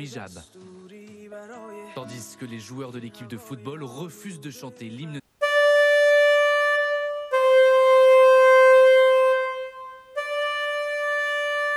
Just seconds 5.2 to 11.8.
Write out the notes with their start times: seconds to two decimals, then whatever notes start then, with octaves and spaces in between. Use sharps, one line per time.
5.42 D5
7.32 C5
10.17 D5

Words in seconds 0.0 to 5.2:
hijab. Tandis que les joueurs de l'équipe de football refusent de chanter l'hymne